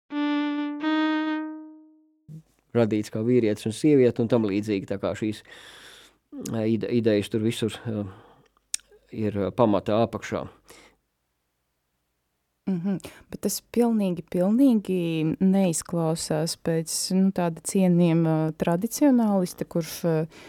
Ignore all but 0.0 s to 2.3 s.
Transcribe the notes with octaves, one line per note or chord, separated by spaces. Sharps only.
D4
D#4